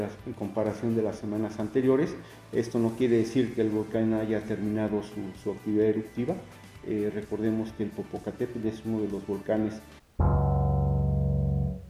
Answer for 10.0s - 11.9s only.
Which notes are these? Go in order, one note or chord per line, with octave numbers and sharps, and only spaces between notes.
C#2 F#2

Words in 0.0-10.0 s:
comparación de las semanas anteriores. Esto no quiere decir que el volcán haya terminado su, actividad eruptiva. Eh, recordemos que el Popocatépetl es uno de los volcanes